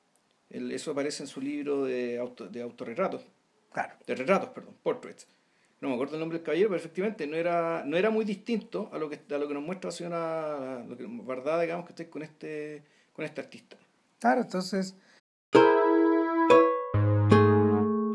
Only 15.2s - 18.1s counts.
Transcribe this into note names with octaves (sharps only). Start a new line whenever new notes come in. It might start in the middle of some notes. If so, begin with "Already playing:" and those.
E4 G#4 A#4 C5
B4 C#5
G#2
A3 G#4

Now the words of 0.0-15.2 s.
eso aparece en su libro de, auto, de autorretratos. Claro. De retratos, perdón, portraits. No me acuerdo el nombre del caballero, pero efectivamente no era, no era muy distinto a lo que, a lo que nos muestra la señora lo que, digamos, que esté con este, con este artista. Claro, entonces,